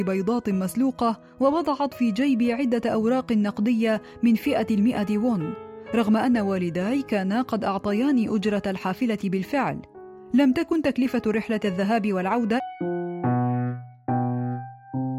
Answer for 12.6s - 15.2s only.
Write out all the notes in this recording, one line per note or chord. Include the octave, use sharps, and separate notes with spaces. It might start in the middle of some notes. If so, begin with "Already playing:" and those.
Already playing: F#5
F3
B2
B2 G5
C3